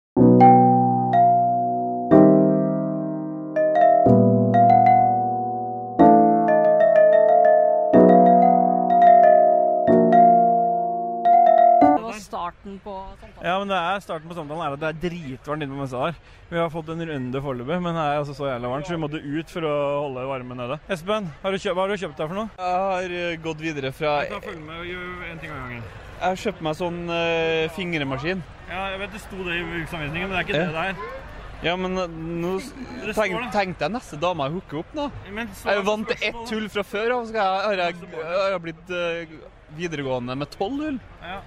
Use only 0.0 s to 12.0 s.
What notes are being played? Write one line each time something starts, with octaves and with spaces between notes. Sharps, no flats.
B2 F#3 B3 D#4
G5
F5
D#3 G3 C4 D#4 G4 E5
D#5
F5
E5
A#2 G3 B3
F5
F#5
F#5
E3 A3 D4 F5
D#5
D#5
E5
D#5
E5
F5
D#5
F#3 B3 D#4 G#4 E5
F5
F5
F#5
F5
F5
E5
D#5
F3 A#3 D4 F#4 A#4 E5
F5
F5
F#5
E5
F5
D4 F#5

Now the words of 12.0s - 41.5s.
Det var starten på samtalen. Ja, men det er starten på samtalen er at det er dritvarmt inne på messa her. Vi har fått en runde foreløpig, men det er altså så jævla varmt, så vi måtte ut for å holde varmen nede. Espen, har du kjøpt, hva har du kjøpt deg for noe? Jeg har eh, gått videre fra Jeg tar følge med og gjør en ting av gangen. Jeg har kjøpt meg sånn uh, fingremaskin. Ja, jeg vet det sto det i bruksanvisningen, men det er ikke det det der. Ja, men eh, nå tenk, tenkte jeg neste dame jeg hooker opp nå. Jeg er vant til ett hull fra før av, har, jeg, har jeg blitt uh, videregående med tolv hull. Ja.